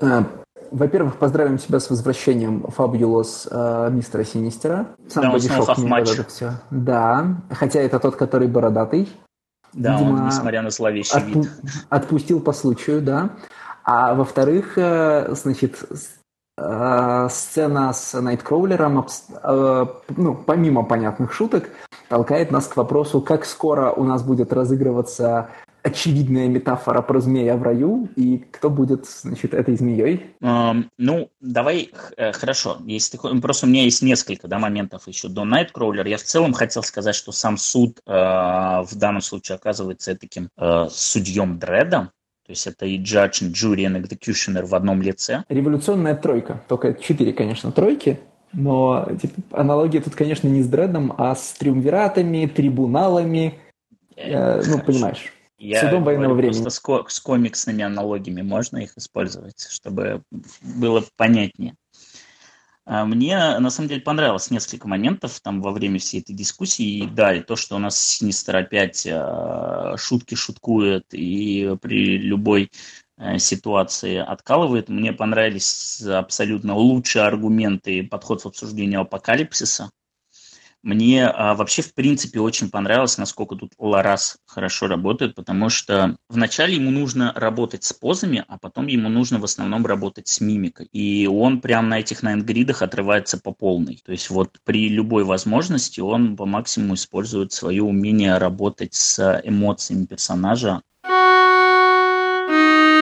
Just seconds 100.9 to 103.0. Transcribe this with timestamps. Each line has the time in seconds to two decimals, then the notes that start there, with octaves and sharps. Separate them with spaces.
101.06 F#4
102.49 D#4